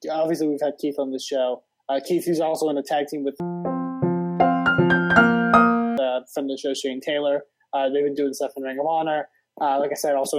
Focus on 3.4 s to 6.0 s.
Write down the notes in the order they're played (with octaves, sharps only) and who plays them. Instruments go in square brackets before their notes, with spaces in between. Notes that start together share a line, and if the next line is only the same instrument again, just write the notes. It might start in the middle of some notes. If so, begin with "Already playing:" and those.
Already playing: [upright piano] F3
C4
F3
C4 F5
F6
F3
G6
G6
A#3 F6
A#3 D#6